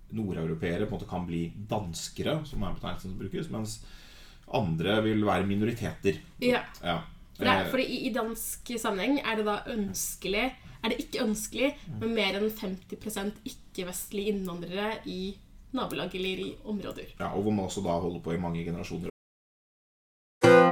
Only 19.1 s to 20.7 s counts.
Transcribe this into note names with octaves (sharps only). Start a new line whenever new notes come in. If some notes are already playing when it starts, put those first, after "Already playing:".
F3 C4 B4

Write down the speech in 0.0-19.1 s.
nordeuropeere på en måte kan bli danskere, som er betegnelsen som brukes, mens andre vil være minoriteter. ja. Ja. For, det, Eh, fordi i, I dansk sammenheng er det da ønskelig Er det ikke ønskelig med mer enn 50% ikke-vestlige innvandrere i nabolag eller i områder. ja, og hvor man også da holder på i mange generasjoner.